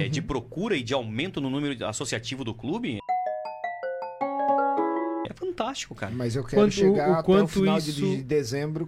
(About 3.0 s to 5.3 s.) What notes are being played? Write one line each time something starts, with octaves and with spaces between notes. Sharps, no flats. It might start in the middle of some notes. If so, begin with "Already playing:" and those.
Already playing: B5
F#5
D#5
A5
F5
C5
A5
C#4 G5
D5
C#4
B4
E4 G#4
F4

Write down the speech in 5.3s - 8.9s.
é fantástico, cara. Mas eu quero Quanto- chegar o até o final isso- de, de dezembro